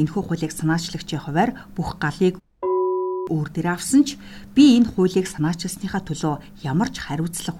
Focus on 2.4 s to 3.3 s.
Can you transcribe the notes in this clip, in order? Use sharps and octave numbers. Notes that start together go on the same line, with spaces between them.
F#4 C#5 B5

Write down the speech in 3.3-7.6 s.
өөр дээр авсан ч би энэ хуулийг санаачилсныхаа төлөө ямар ч хариуцлага